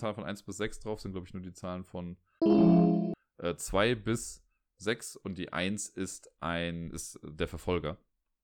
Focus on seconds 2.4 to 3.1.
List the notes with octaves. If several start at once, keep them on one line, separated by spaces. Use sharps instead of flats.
F3 G#3 C#4 E4 F4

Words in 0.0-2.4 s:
Zahlen von eins bis sechs drauf, sind glaube ich nur die Zahlen von